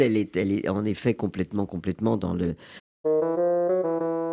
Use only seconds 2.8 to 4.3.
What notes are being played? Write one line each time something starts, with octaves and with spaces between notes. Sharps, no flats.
D#3
E3
F3
F#3
E3
E3